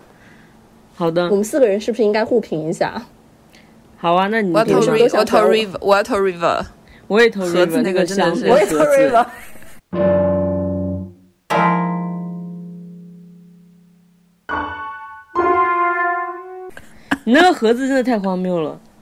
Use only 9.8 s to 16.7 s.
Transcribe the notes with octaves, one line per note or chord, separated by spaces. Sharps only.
F#2 F4 D5
F3 G#3 D#4 E4 A#4
A5 C#6 F#6
F4 F#4 C6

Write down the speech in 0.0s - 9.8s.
好的，我们四个人是不是应该互评一下？好啊，那你我投 river，我投 river，我要投 river，我也投 river，那个真的是我也投 river。